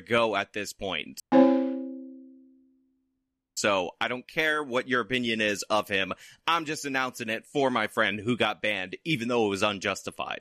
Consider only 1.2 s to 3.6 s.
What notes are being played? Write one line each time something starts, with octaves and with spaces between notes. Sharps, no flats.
C4 E4 C5 C#5